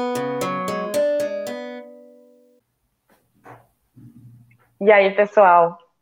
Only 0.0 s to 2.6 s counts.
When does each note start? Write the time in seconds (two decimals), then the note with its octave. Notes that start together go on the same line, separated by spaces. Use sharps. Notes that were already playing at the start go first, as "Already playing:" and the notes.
Already playing: B3
0.15 C#3
0.41 F#3
0.68 G#3
0.94 D4
1.20 G#3
1.47 B3